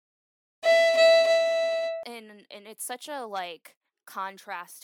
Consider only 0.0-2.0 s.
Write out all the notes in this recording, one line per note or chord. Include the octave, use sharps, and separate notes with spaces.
E5
E5
E5